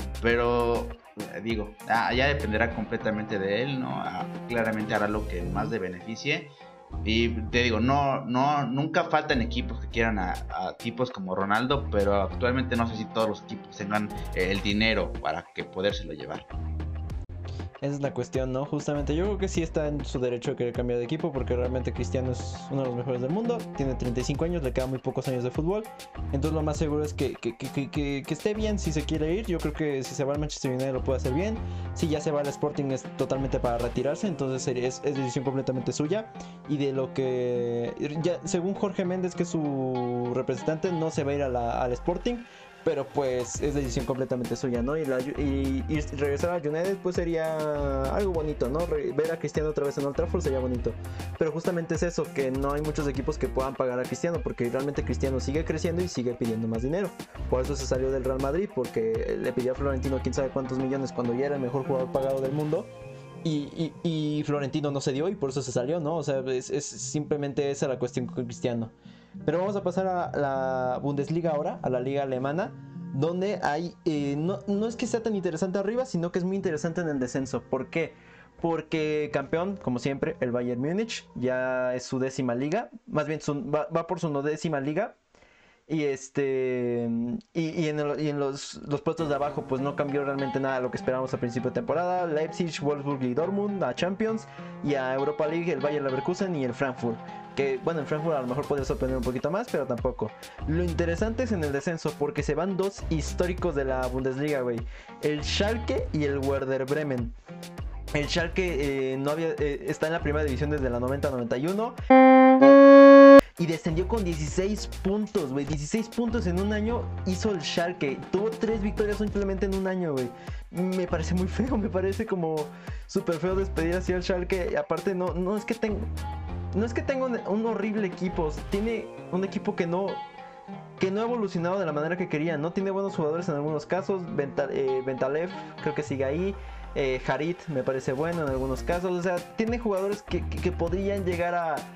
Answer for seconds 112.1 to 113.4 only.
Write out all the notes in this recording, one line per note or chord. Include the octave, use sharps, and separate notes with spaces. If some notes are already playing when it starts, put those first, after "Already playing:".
Already playing: C4
C#4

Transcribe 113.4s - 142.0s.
y descendió con 16 puntos, güey. 16 puntos en un año hizo el Schalke. Tuvo tres victorias simplemente en un año, güey. Me parece muy feo, me parece como súper feo despedir así al Schalke. Aparte, no, no es que tenga, no es que tenga un, horrible equipo. Tiene un equipo que no, que no ha evolucionado de la manera que quería. No tiene buenos jugadores en algunos casos. Eh, Ventalev creo que sigue ahí. Eh, Harit me parece bueno en algunos casos. O sea, tiene jugadores que, podrían llegar a,